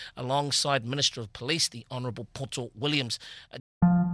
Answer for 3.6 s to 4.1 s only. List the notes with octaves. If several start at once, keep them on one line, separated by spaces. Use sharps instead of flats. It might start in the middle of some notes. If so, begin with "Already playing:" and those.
F3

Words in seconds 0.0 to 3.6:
alongside Minister of Police, the Honourable Poto Williams. Uh,